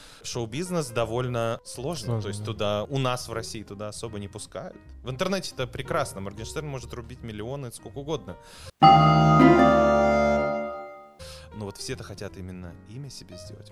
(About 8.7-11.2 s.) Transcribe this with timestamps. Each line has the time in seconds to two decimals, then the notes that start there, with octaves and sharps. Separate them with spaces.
8.83 D2 D#3 F5 G5 D#6
9.39 C4 E4 F4
9.59 D5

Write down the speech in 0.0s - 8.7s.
шоу-бизнес довольно сложно. Сложно, То есть да. туда, у нас в России туда особо не пускают. В интернете это прекрасно. Моргенштерн может рубить миллионы сколько угодно.